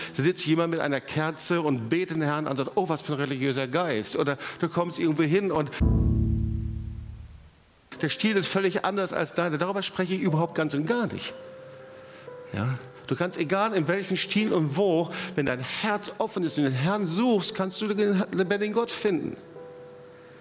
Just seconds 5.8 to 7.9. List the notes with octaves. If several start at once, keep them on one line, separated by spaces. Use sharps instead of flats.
D1 A1 E2 A2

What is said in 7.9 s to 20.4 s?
der Stil ist völlig anders als deiner. Darüber spreche ich überhaupt ganz und gar nicht. Ja? Du kannst, egal in welchem Stil und wo, wenn dein Herz offen ist und den Herrn suchst, kannst du den lebendigen Gott finden.